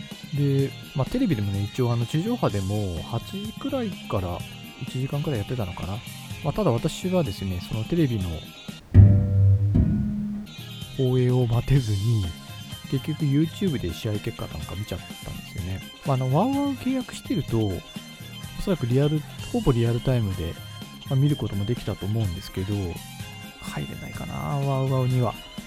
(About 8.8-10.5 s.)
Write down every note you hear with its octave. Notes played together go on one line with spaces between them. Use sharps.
G2
G#3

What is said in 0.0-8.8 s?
で、まあ、テレビでもね、一応あの地上波でも8時くらいから 1時間くらいやってたのかな。まあ、ただ私はですね、そのテレビの